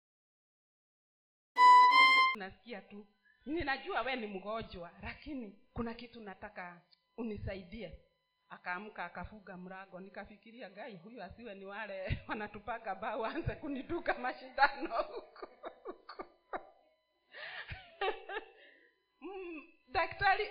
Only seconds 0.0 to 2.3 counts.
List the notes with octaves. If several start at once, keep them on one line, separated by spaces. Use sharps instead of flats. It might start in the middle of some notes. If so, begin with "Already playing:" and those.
B5
C6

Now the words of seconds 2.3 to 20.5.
nasikia tu. Ninajua we ni mgonjwa lakini kuna kitu nataka unisaidie. Akaamka akafuga mrago. Nikafikiria gai huyu asiwe ni wale wanatupaga bao aanze kuniduka mashindano mm, daktari